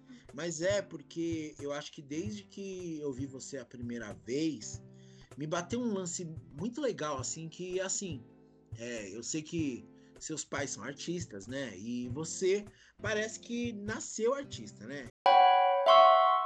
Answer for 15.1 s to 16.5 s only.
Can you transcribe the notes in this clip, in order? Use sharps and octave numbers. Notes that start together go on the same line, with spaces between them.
C#5 F#5 G5 B5
E5 F#5 C6 C#6 E6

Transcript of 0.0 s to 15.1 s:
Mas é porque eu acho que desde que eu vi você a primeira vez, me bateu um lance muito legal, assim, que assim. É, eu sei que seus pais são artistas, né? E você parece que nasceu artista, né?